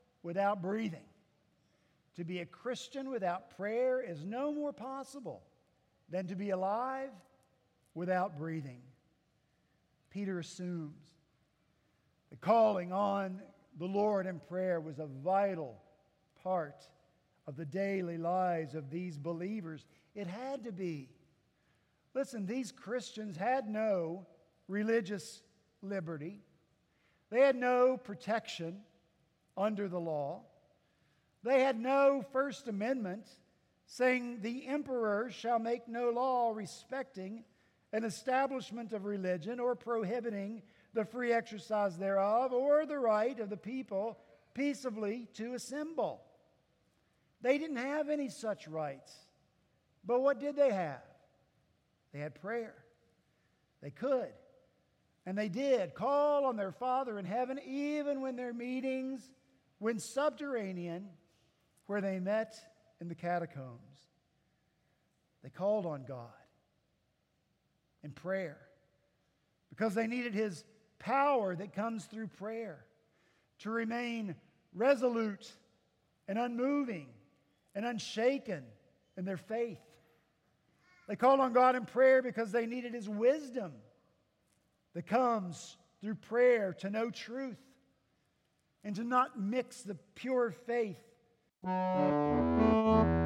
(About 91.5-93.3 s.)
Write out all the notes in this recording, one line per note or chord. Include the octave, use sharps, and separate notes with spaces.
F#3
D3
E2
A3
E2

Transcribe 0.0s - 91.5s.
without breathing. To be a Christian without prayer is no more possible than to be alive without breathing. Peter assumes the calling on the Lord in prayer was a vital part of the daily lives of these believers. It had to be. Listen, these Christians had no religious liberty, they had no protection under the law, they had no First Amendment saying, The emperor shall make no law respecting an establishment of religion or prohibiting the free exercise thereof or the right of the people peaceably to assemble. They didn't have any such rights. But what did they have? They had prayer. They could. And they did call on their Father in heaven, even when their meetings went subterranean, where they met in the catacombs. They called on God in prayer because they needed His power that comes through prayer. to remain resolute and unmoving and unshaken in their faith. They called on God in prayer because they needed His wisdom that comes through prayer to know truth and to not mix the pure faith